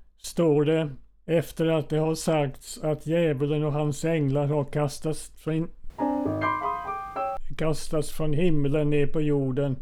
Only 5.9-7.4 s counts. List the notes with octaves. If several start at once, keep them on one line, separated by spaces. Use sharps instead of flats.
C4 D4 G#5 A#5
G#1
B5 C6 D6 G6 C7
F5 B5 C6 D#6
G5 D6
C#5 G5 E6